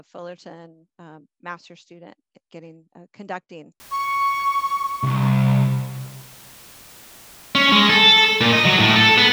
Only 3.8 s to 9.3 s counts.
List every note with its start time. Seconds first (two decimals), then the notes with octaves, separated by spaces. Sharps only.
3.91 C#6
5.03 C2
7.55 C#4
7.72 G#3
7.89 A4
8.41 A#2
8.53 D#5
8.66 F#3
8.79 A2
8.96 A4
9.18 B3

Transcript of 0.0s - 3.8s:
Fullerton um, master student getting uh, conducting